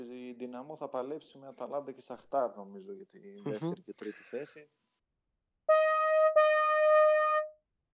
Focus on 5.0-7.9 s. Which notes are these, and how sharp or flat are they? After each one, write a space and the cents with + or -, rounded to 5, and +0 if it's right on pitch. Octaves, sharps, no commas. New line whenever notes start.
D#5 +10
D#5 -25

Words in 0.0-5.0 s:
Η Δυναμό θα παλέψει με Αταλάντα και Σαχτάρ, νομίζω, για τη δευτερη και τρίτη θέση.